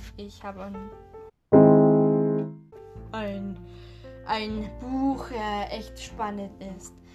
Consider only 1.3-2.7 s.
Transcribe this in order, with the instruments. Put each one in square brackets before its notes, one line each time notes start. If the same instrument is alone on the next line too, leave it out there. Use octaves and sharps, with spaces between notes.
[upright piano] D#3 G#3 C4 E4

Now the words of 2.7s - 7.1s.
ein, ein Buch, der echt spannend ist